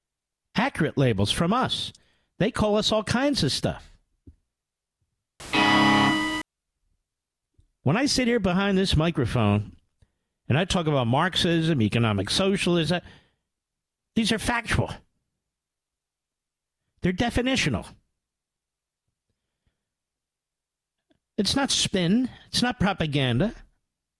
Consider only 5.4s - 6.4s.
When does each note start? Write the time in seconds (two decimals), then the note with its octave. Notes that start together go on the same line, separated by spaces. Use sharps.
5.54 G#2 C#3 D#4 B5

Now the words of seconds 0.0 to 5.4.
Accurate labels from us. They call us all kinds of stuff.